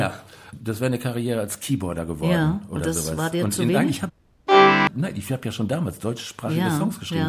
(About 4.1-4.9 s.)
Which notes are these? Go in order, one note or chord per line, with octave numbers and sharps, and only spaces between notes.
D3 G3 C4 E4 G4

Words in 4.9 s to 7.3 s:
Nein, ich habe hab ja schon damals deutschsprachige Ja, Songs geschrieben, ja.